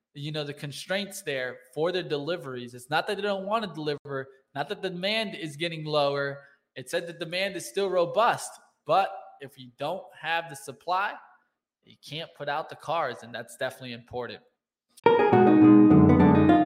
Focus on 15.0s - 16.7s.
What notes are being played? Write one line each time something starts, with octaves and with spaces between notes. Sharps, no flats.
A#4
G#4
B2 G#3 F#4
D#4
B2 G#3
F#2 D3 G#3
B3
F#2 D3 G#3 D4
D#4
F4